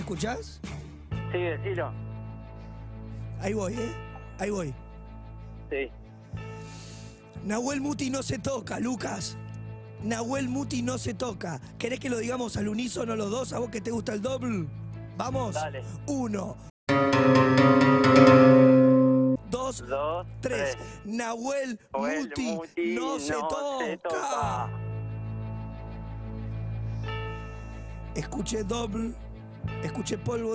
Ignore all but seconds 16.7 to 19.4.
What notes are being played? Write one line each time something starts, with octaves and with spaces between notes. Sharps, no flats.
C#3
C3
C3
C#3
C#3
C3
C#3
C3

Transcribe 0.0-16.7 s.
escuchás? Sí, decilo. Ahí voy, ¿eh? Ahí voy. Sí. Nahuel Muti no se toca, Lucas. Nahuel Muti no se toca. ¿Querés que lo digamos al unísono los dos? ¿A vos que te gusta el doble? Vamos. Dale. Uno,